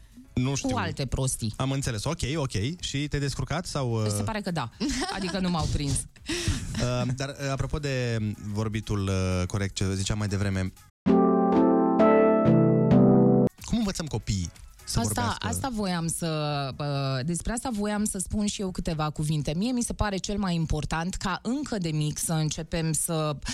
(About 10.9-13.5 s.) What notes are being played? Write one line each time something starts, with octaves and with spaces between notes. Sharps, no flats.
F#3 A3 C4 G4
C4 E4 A4
A3 D4 A4 E5
C3 E3 A3
C3 G3 B3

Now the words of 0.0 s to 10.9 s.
Nu știu. Cu alte prostii. Am înțeles. Ok, ok. Și te-ai descurcat sau... Uh, Se pare că da. Adică nu m-au prins. uh, dar uh, apropo de vorbitul uh, corect ce ziceam mai devreme,